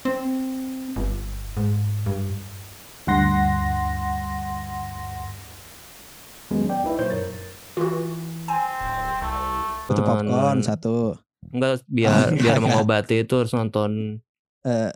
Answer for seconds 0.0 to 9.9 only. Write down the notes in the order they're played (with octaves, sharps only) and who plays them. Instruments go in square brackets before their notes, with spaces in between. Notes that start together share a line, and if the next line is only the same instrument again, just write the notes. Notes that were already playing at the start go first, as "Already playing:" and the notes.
[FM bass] C4
G1
G#2
G2
[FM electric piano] D2 G2 F#5 C6 A#6
[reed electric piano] E2 D#3 F#3 G#3 B3 C#4
D5 G5
C2 D#4 E4 B4 E5
A#2 F#3 C5 C#5 C6 G6
F#2 A#4 A6
[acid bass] E3 [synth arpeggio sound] F4 F#4
[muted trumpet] C4 [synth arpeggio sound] G#5
[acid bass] D1
[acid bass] C2 [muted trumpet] A3